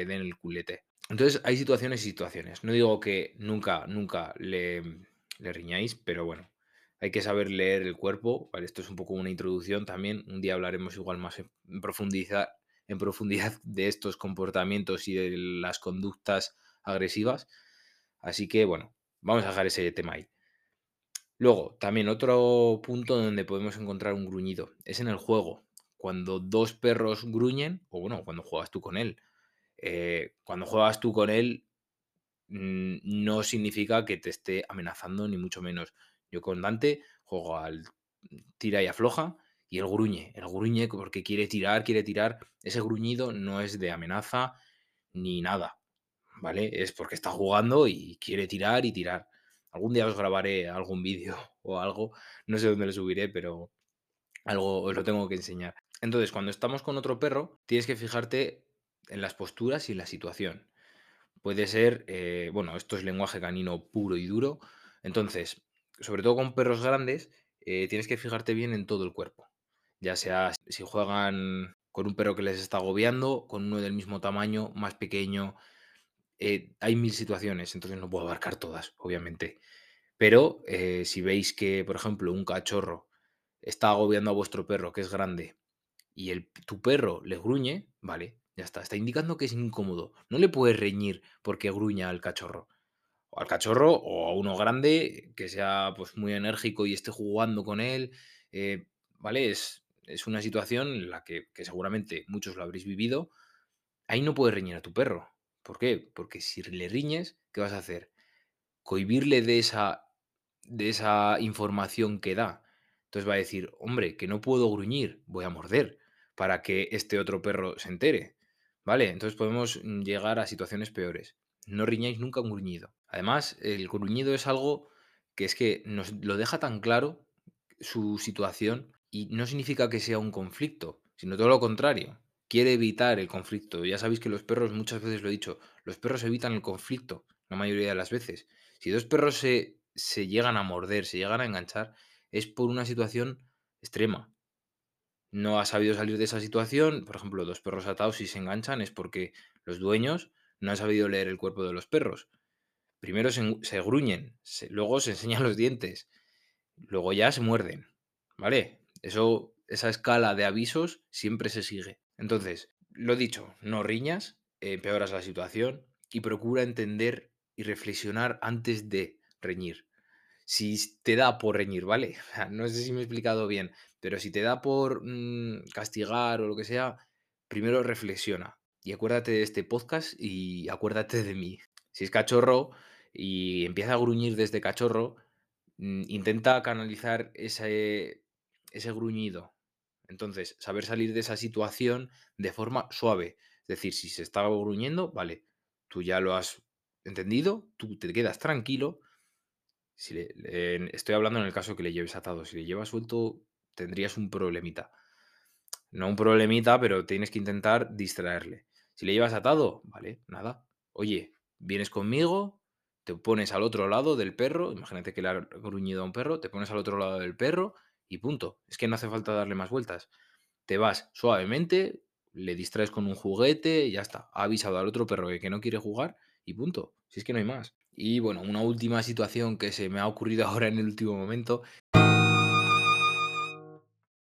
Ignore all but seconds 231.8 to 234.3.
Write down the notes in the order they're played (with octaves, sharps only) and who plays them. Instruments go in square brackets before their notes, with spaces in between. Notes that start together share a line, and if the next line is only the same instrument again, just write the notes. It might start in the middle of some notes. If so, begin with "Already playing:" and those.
[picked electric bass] A2 E3 A3 [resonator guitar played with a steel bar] D#3 F#4 [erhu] D#6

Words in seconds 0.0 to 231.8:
den el culete. Entonces, hay situaciones y situaciones. No digo que nunca, nunca le, le riñáis, pero bueno, hay que saber leer el cuerpo. Vale, esto es un poco una introducción también. Un día hablaremos igual más en profundidad, en profundidad de estos comportamientos y de las conductas agresivas. Así que bueno, vamos a dejar ese tema ahí. Luego, también otro punto donde podemos encontrar un gruñido es en el juego. Cuando dos perros gruñen, o bueno, cuando juegas tú con él. Eh, cuando juegas tú con él, mm, no significa que te esté amenazando, ni mucho menos. Yo con Dante juego al tira y afloja y el gruñe. El gruñe porque quiere tirar, quiere tirar. Ese gruñido no es de amenaza ni nada. ¿Vale? Es porque está jugando y quiere tirar y tirar. Algún día os grabaré algún vídeo o algo, no sé dónde lo subiré, pero algo os lo tengo que enseñar. Entonces, cuando estamos con otro perro, tienes que fijarte en las posturas y la situación. Puede ser, eh, bueno, esto es lenguaje canino puro y duro. Entonces, sobre todo con perros grandes, eh, tienes que fijarte bien en todo el cuerpo. Ya sea si juegan con un perro que les está agobiando, con uno del mismo tamaño, más pequeño, eh, hay mil situaciones, entonces no puedo abarcar todas, obviamente. Pero eh, si veis que, por ejemplo, un cachorro está agobiando a vuestro perro, que es grande, y el, tu perro le gruñe, vale, ya está. Está indicando que es incómodo. No le puedes reñir porque gruña al cachorro. O al cachorro o a uno grande que sea pues, muy enérgico y esté jugando con él. Eh, ¿Vale? Es, es, una situación en la que, que seguramente muchos lo habréis vivido. Ahí no puedes reñir a tu perro. ¿Por qué? Porque si le riñes, ¿qué vas a hacer? Cohibirle de esa, de esa información que da. Entonces va a decir, hombre, que no puedo gruñir, voy a morder para que este otro perro se entere. ¿Vale? Entonces podemos mm, llegar a situaciones peores. No riñáis nunca un gruñido. Además, el gruñido es algo que es que nos lo deja tan claro su situación y no significa que sea un conflicto, sino todo lo contrario quiere evitar el conflicto. Ya sabéis que los perros, muchas veces lo he dicho, los perros evitan el conflicto, la mayoría de las veces. Si dos perros se, se llegan a morder, se llegan a enganchar, es por una situación extrema. No ha sabido salir de esa situación, por ejemplo, dos perros atados y se enganchan es porque los dueños no han sabido leer el cuerpo de los perros. Primero se, gruñen, luego se enseñan los dientes, luego ya se muerden, ¿vale? Eso, esa escala de avisos siempre se sigue. Entonces, lo dicho, no riñas, empeoras la situación y procura entender y reflexionar antes de reñir. Si te da por reñir, ¿vale? No sé si me he explicado bien, pero si te da por mm, castigar o lo que sea, primero reflexiona y acuérdate de este podcast y acuérdate de mí. Si es cachorro y empieza a gruñir desde cachorro, mm, intenta canalizar ese, ese gruñido entonces, saber salir de esa situación de forma suave. Es decir, si se está gruñendo, vale, tú ya lo has entendido, tú te quedas tranquilo. Si estoy hablando en el caso que le lleves atado. Si le llevas suelto, tendrías un problemita. No un problemita, pero tienes que intentar distraerle. Si le llevas atado, vale, nada. Oye, vienes conmigo, te pones al otro lado del perro. Imagínate que le ha gruñido a un perro, te pones al otro lado del perro y punto. Es que no hace falta darle más vueltas. Te vas suavemente, le distraes con un juguete y ya está. Ha avisado al otro perro que, no quiere jugar y punto. Si es que no hay más. Y bueno, una última situación que se me ha ocurrido ahora en el último momento